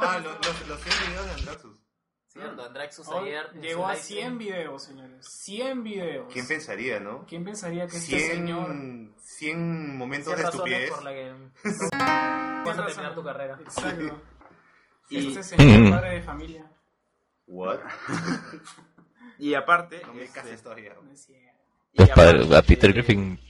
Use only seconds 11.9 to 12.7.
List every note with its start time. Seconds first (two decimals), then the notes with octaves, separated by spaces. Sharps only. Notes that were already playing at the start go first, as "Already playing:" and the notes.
11.92 C#4
12.00 C4
12.07 D#4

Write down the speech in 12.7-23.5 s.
vas a terminar tu carrera. Exacto. Y- Este señor padre de familia. What? Y aparte, No me este, cases todavía. No es cierto. y aparte, a Peter eh, Griffin.